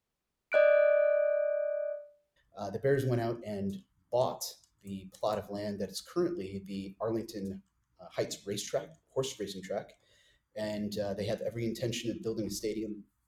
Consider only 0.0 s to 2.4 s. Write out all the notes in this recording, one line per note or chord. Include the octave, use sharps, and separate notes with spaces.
D5 D#5 F#6 D7